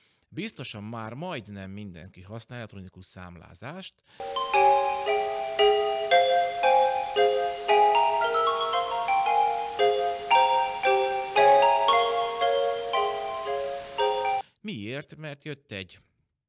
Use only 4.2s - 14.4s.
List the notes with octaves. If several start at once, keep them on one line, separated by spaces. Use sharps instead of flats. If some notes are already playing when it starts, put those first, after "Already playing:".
Already playing: A#4 C#5 G5
C6
G4 C#5 G5 G#5
G#4 E5 G5
G#4 E5 G5
C5 F5
C5 G5 G#5
G#4 C5 F5
G#4 E5 G5 G#5
A#5
A#4 E5 G5 F6
E6
C#6
C#6
C5 F5 C6
A#5
G5
A#4 F5 G#5
G#4 C5 F5
C5 G5 A#5
G4 C5 G5
G#4 C#5 E5 G5 G#5
A#5
A#4 F5 C#6
A#4 C#5 F5
G#4 E5 G5 C6
G#4 C#5 F5
G#4 C5 G5 A#5
G5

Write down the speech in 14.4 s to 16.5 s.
Miért? Mert jött egy